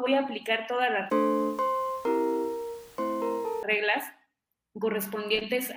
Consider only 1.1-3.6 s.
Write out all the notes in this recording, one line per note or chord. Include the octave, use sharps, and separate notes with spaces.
A3 D4 A4 C5 C6
C5 C6
C4 E4 G4 A#4 A#5
A3 C4 E4 C5 C6
A#4 A#5
A4 A5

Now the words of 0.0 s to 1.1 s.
voy a aplicar todas las